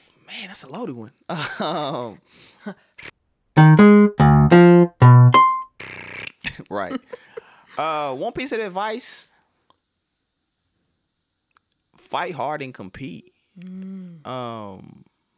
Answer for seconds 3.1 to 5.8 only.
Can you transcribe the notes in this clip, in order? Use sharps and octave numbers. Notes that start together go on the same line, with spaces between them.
D#3
G#3
D2
F3
B2
C6